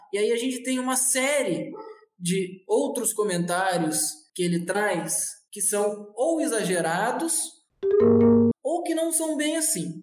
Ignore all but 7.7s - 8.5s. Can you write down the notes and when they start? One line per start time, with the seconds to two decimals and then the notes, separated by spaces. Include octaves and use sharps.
7.83 G4
7.91 G#4
8.00 G#2 A#3 A#4
8.21 A#3 A#4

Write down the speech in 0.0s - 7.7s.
E aí a gente tem uma série de outros comentários que ele traz que são ou exagerados